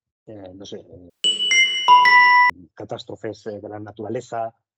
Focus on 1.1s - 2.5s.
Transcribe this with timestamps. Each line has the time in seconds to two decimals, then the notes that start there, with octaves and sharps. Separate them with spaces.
1.24 F#7
1.51 C7
1.88 B5
2.05 B6